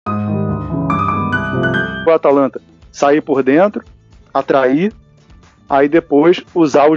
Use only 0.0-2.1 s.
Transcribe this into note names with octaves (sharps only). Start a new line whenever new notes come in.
G#2 D#6
D#3 G3
D2
C#3 E3
G2 D6
D#6
D#3 G#3 B3 D6
C2 F#6
C3 F3 A3
F#6
C2 G6